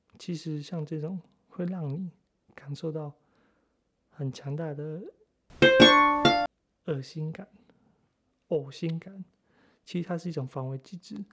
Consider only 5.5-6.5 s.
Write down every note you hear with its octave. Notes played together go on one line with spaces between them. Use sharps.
C5
D4 C#6
F5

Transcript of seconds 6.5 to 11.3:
恶心感、呕心感，其实它是一种防卫机制，